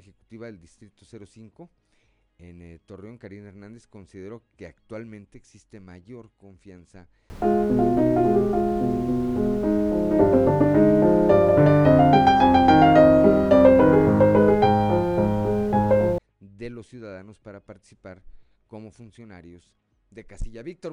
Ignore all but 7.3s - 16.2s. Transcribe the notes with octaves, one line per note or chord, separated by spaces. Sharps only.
G#3 F4
B2
F4
B2 D#4
F4
G#3
G4
G#3 F4
B2
B2
G#3
G#3 D#4
F3
D#4
G2 D4
C4
D3 D4
D4
G#3 D#4
F3
G2 D5
D5
D3
D5
F2 D#5
F5
G3 G5
G5
F2 G#5
G5
D#3 G5
F5
F2 D#5
G3
F2 D5
C5
D#3 B4
G#4
G#2
C5
G#3 B4
G#4
G#2 G5
F3
G#2
G#3
G#2 G#5
C5
F3